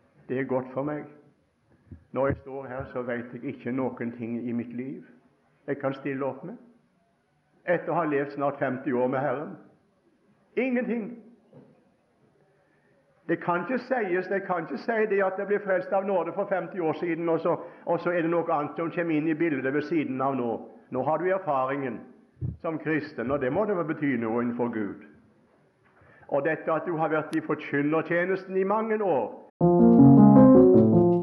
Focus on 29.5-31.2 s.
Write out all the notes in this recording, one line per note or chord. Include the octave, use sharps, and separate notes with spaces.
F3
A#3
C#3
G#3
C4
F#3
A2
F3